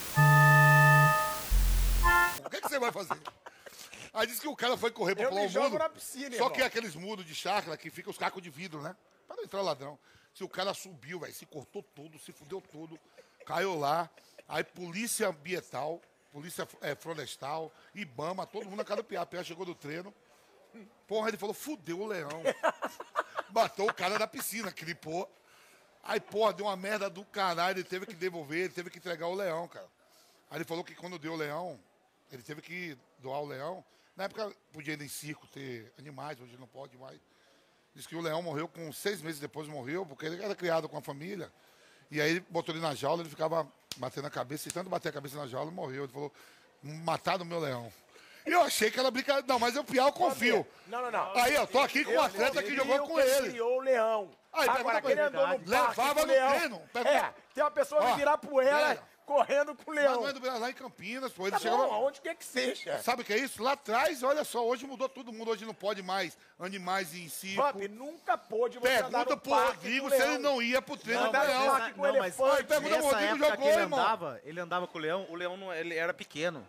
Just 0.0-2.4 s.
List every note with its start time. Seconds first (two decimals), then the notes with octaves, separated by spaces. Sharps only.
0.17 D3 D#5 A5
1.50 F1
2.05 F4 A5 C6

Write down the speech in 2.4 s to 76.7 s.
O que, é que você vai fazer? Aí disse que o cara foi correr pra pular o muro. na piscina, Só irmão. que é aqueles muros de chácara que fica os cacos de vidro, né? Pra não entrar ladrão. Se o cara subiu, velho, se cortou todo, se fudeu todo, caiu lá. Aí polícia ambiental, polícia eh, florestal, Ibama, todo mundo na casa do Piá. Piá chegou do treino. Porra, ele falou, fudeu o leão. Matou o cara da piscina, clipou. Aí, porra, deu uma merda do caralho, ele teve que devolver, ele teve que entregar o leão, cara. Aí ele falou que quando deu o leão, ele teve que doar o leão. Na época podia ir em circo ter animais, hoje não pode mais. Diz que o leão morreu com seis meses depois morreu, porque ele era criado com a família. E aí botou ele na jaula, ele ficava batendo a cabeça, e tanto bater a cabeça na jaula, morreu. Ele falou, mataram o meu leão. Eu achei que era brincadeira. Não, mas eu piar, eu confio. Não, não, não. Aí, eu tô aqui com um atleta que jogou com ele. criou o leão. Aí, Agora, pergunta pra quem ele. andou no Levava parque o no leão. treino. É, tem uma pessoa que virar poeira velho. Correndo com o Mas leão. não é do Brasil, lá em Campinas, pô. Ele Tá chegava. bom, aonde quer que seja. Sabe o que é isso? Lá atrás, olha só, hoje mudou todo mundo. Hoje não pode mais animais em circo. Vamp, nunca pôde você andar Pergunta no pro Rodrigo se ele não ia pro treino Não, do mas leão. não, mas. Aí pergunta pro Rodrigo jogou, ele irmão. andava, ele andava com o leão, o leão não, ele era pequeno.